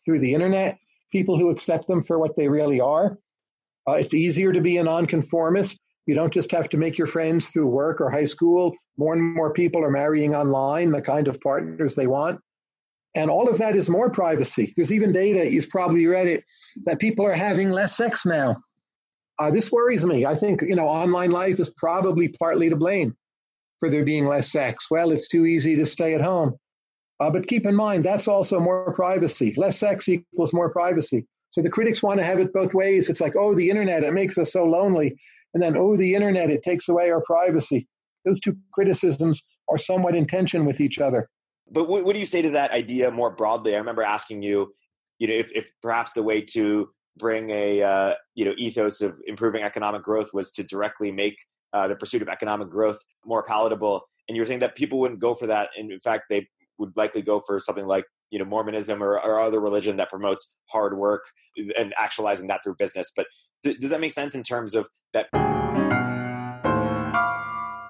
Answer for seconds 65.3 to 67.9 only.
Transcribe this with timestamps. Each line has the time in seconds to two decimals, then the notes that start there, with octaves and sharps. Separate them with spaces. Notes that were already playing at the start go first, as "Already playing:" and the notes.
65.33 D#1 D2 F#4 G#4 G5
65.74 G3 C#4 D#4
65.90 B2 F#5 F6 C7
66.64 D#2 A2 C5 C6
67.14 F5 B5 C#6 D6 F6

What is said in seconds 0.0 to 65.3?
through the internet, people who accept them for what they really are. Uh, it's easier to be a nonconformist. You don't just have to make your friends through work or high school. More and more people are marrying online, the kind of partners they want. And all of that is more privacy. There's even data, you've probably read it, that people are having less sex now. Uh, this worries me. I think, you know, online life is probably partly to blame for there being less sex. Well, it's too easy to stay at home. Uh, but keep in mind, that's also more privacy. Less sex equals more privacy. So the critics want to have it both ways. It's like, oh, the internet, it makes us so lonely. And then, oh, the internet, it takes away our privacy. Those two criticisms are somewhat in tension with each other. But what, what do you say to that idea more broadly? I remember asking you, you know, if, if perhaps the way to bring a uh, you know ethos of improving economic growth was to directly make uh, the pursuit of economic growth more palatable, and you were saying that people wouldn't go for that, and in fact, they would likely go for something like you know Mormonism or, or other religion that promotes hard work and actualizing that through business. But th- does that make sense in terms of that